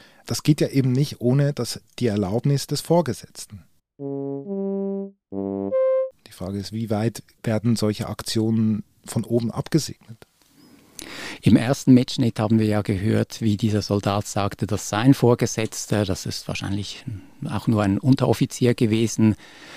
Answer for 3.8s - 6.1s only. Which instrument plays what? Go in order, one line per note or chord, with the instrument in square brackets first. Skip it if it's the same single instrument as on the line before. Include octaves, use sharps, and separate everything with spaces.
[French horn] C#3
G3
G2
C5